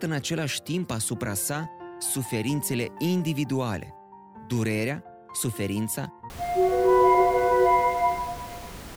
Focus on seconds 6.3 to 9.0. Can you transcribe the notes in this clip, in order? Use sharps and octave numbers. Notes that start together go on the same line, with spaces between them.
F5
F#4
B4
B5
F5
F#4
B4
B5
F5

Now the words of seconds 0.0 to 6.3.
în același timp asupra sa suferințele individuale, durerea, suferința